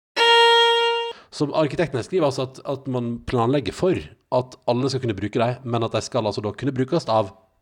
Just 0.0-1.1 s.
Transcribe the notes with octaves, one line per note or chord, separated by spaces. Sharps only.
A#4